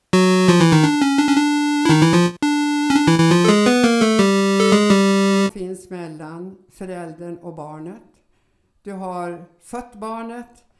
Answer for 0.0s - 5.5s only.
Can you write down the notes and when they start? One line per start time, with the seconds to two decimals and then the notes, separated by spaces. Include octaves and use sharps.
0.13 F#3 F#4
0.48 F3 F4
0.60 E3 E4
0.72 D#3 D#4
0.84 D4
1.02 C#4
1.19 D4
1.28 C#4
1.37 D4
1.85 E4
1.89 D#3 D#4
2.02 E3 E4
2.13 F3 F4
2.42 D4
2.90 C#4
2.96 D4
3.07 E3 E4
3.19 E3 E4
3.31 F3 F4
3.45 A4
3.48 G#3 G#4
3.66 B3 B4
3.84 A#3 A#4
4.01 A3 A4
4.19 G3 G4
4.60 A4
4.72 G#3 G#4
4.90 G3 G4